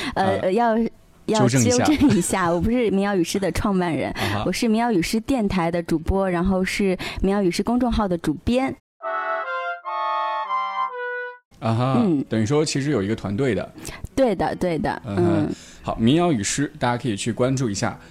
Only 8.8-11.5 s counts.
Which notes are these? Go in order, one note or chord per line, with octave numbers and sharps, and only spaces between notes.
D4 F#4 G#4 E5
C5 F5
F4 D#5 E5 A5 C#6 D#6
G3 C6
B4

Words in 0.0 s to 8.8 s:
呃，要要纠正一下我不是民谣与诗的创办人，啊 我是民谣与诗电台的主播，然后是民谣与诗公众号的主编。